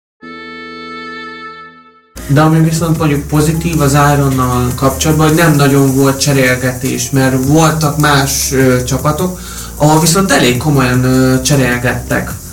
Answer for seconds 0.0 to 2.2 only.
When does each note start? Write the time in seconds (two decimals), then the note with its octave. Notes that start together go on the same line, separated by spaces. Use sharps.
0.23 E2 A4